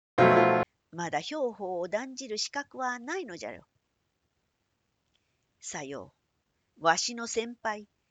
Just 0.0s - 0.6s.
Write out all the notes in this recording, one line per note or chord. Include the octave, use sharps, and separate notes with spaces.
B1 B2 F3 F#3 A3 F4
F3 F4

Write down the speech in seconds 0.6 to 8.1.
まだ兵法を断じる資格はないのじゃよ。さよう、わしの先輩、